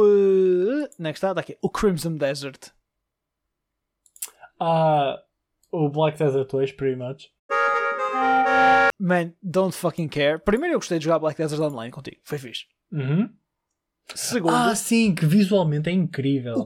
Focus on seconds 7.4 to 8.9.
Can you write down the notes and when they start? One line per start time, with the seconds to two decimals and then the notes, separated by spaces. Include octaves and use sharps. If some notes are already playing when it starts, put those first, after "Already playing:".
7.50 G#4 A#4 C#5
7.74 A#4 C#5
7.82 G#4
7.98 G#4 C5
8.12 C4 G#4
8.21 A#4
8.45 C4 A#4 C#5